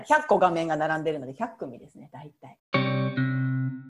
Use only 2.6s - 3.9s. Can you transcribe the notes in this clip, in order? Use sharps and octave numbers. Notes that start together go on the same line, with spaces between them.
C3 G3 C#5
C3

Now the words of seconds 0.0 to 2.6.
100個画面が並んでるので100組ですね、大体。